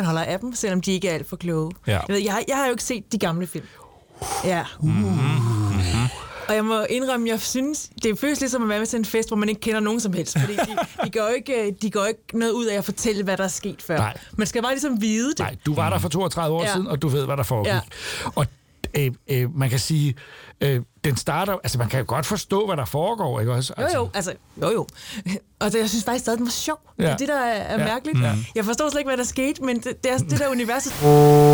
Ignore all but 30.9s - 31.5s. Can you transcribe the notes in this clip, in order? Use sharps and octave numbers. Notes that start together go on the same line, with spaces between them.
D3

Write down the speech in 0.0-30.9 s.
Man holder af dem, selvom de ikke er alt for kloge. Ja. Jeg, ved, jeg, har, jeg har jo ikke set de gamle film. Ja. Mm-hmm. Og jeg må indrømme, jeg synes, det føles lidt som at være med til en fest, hvor man ikke kender nogen som helst. Fordi de, de, går ikke, de går ikke noget ud af at fortælle, hvad der er sket før. Nej. Man skal bare ligesom vide det. Nej, du var der for 32 år Ja. siden, og du ved, hvad der foregik. Ja. Og øh, øh, man kan sige, øh, den starter, altså man kan jo godt forstå, hvad der foregår, ikke også? Jo, Altså, jo, altså, jo, jo. Og det, jeg synes faktisk stadig, den var sjov. Ja. Det Ja. er det, der er, er Ja. mærkeligt. Ja. Jeg forstår slet ikke, hvad der skete, men det, det, er, det der univers er